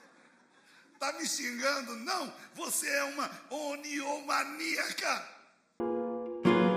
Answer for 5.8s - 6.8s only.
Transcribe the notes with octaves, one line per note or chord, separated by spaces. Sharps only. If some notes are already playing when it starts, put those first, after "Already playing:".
Already playing: A#3 F4 G#4 B4
F#3 A#3 F4 G#4 B4